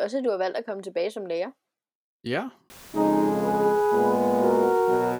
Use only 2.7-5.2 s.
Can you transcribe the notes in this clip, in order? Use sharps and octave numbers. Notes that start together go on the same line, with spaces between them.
F2 C#3 G#3 D#4
G#4 B4
A#2 G#3 B3
F#4 A#4
B2 F#3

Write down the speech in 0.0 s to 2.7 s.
Også at du har valgt at komme tilbage som lærer. Ja,